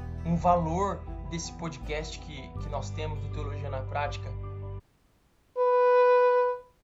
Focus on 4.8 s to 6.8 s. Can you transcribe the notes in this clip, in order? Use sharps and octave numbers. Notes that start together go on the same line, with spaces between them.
B4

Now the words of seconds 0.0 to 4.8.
um valor desse podcast que, que nós temos do Teologia na Prática.